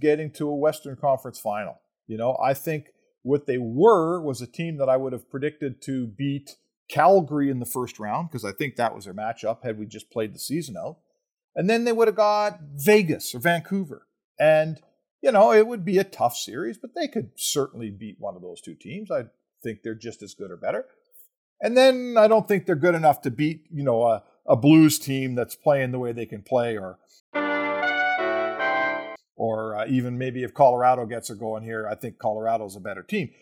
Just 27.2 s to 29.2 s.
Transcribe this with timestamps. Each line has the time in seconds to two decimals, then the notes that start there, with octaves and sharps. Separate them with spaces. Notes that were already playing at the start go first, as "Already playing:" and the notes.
27.34 A#2 G3 D4
27.82 F#5
28.17 A2 E4 F#4
28.58 G#2 D3 E4 G5 C6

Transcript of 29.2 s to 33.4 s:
or uh, even maybe if Colorado gets her going here, I think Colorado's a better team.